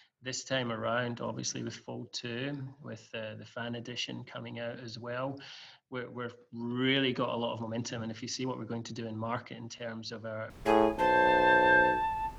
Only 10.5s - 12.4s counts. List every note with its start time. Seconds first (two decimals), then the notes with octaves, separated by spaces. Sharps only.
10.65 A2 G#4
10.98 B1 C5 A5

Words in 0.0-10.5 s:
this time around, obviously with Fold 2, with uh, the fan edition coming out as well, we're, we're really got a lot of momentum. And if you see what we're going to do in market in terms of our,